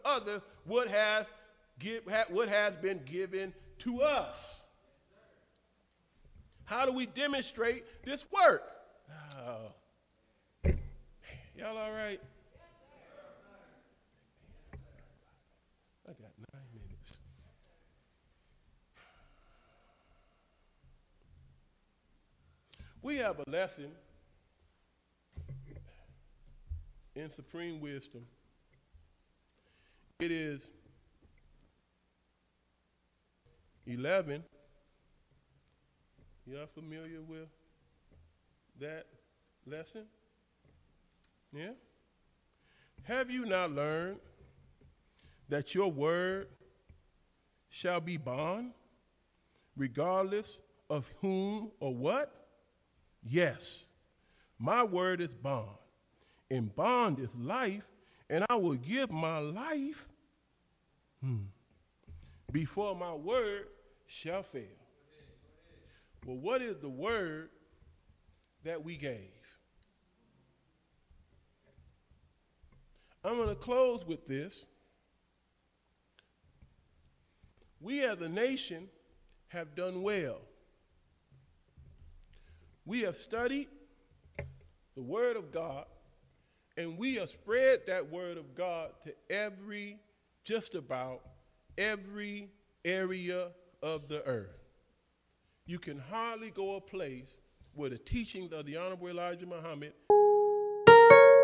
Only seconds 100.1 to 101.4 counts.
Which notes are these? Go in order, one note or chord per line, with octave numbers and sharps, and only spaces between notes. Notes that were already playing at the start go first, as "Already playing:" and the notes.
Already playing: G#4
A#4
C#5